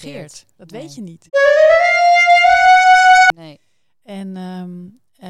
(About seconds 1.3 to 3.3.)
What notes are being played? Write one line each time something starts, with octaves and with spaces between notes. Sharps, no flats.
C#5
D5
D#5
E5
F5
F#5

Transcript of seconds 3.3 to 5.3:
Nee. En, um,